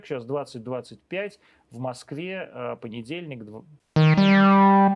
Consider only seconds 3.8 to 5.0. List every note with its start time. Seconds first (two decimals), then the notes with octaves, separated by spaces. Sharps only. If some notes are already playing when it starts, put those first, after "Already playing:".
3.96 D#3
4.17 G3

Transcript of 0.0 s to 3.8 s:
Сейчас 20.25 в Москве, э, понедельник,